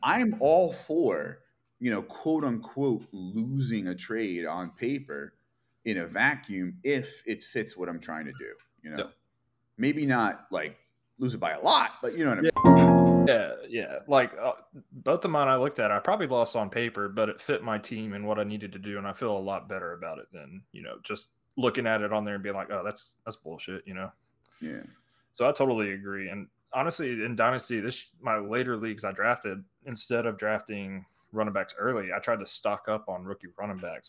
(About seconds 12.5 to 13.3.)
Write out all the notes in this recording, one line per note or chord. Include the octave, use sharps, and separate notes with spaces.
C6
F2 C3 F3 A#3 C#4 A#5
G#5